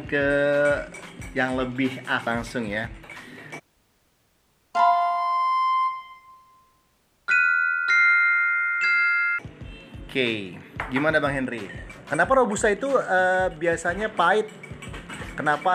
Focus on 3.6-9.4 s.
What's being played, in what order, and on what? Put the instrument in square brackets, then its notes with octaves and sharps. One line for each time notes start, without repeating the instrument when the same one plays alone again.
[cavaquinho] F5 A5 B5 [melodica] C6
[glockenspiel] F6 F#6 B6 D#7
F6 A#6 C7
F6 G#6 C7 E7